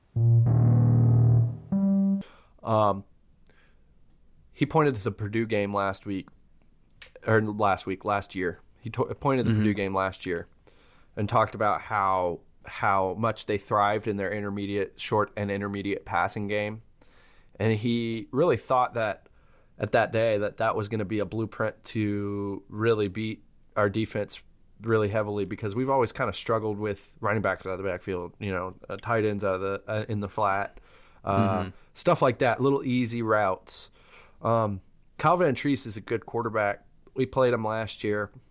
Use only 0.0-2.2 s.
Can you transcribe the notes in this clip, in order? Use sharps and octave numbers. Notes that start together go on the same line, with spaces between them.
A#2
A#2 D#3 A#3 D4
G3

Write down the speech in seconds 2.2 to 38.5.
Um, he pointed to the Purdue game last week, or last week, last year. He to- pointed to the Purdue game last year and talked about how how much they thrived in their intermediate, short, and intermediate passing game. And he really thought that at that day that that was going to be a blueprint to really beat our defense really heavily because we've always kind of struggled with running backs out of the backfield, you know, uh, tight ends out of the uh, in the flat, uh, stuff like that, little easy routes. Um, Kyle Vantrease is a good quarterback. We played him last year.